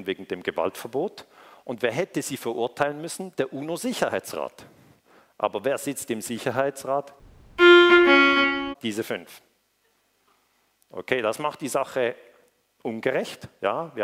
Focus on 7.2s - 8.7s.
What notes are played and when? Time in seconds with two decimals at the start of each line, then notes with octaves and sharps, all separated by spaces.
7.59 F4
8.06 C#4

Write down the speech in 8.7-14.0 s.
Diese fünf. Okay, das macht die Sache ungerecht. Ja, wir